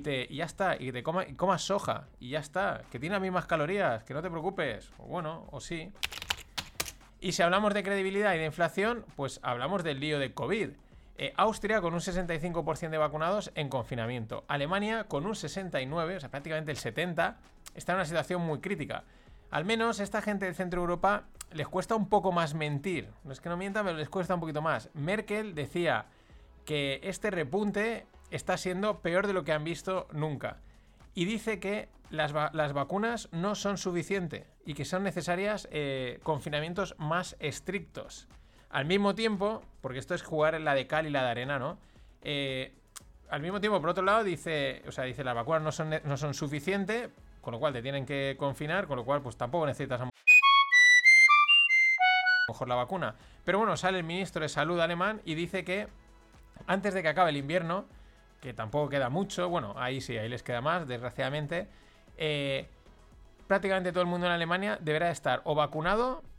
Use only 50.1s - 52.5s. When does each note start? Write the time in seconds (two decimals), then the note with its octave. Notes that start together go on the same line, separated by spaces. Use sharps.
50.28 D#7
50.43 C#6
50.72 B6
51.04 C7
51.29 D6
51.48 F7
51.69 C7
51.99 F#5
52.25 F#6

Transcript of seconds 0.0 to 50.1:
te, ya está, y que te y comas soja, y ya está, que tiene las mismas calorías, que no te preocupes, o bueno, o sí. Y si hablamos de credibilidad y de inflación, pues hablamos del lío de COVID. Eh, Austria con un 65% de vacunados en confinamiento. Alemania con un 69, o sea, prácticamente el 70, está en una situación muy crítica. Al menos esta gente de Centro Europa les cuesta un poco más mentir. No es que no mientan, pero les cuesta un poquito más. Merkel decía que este repunte está siendo peor de lo que han visto nunca. Y dice que las, va las vacunas no son suficientes y que son necesarias eh, confinamientos más estrictos. Al mismo tiempo, porque esto es jugar en la de cal y la de arena, ¿no? Eh, al mismo tiempo, por otro lado, dice, o sea, dice las vacunas no son, no son suficientes, con lo cual te tienen que confinar, con lo cual pues tampoco necesitas a lo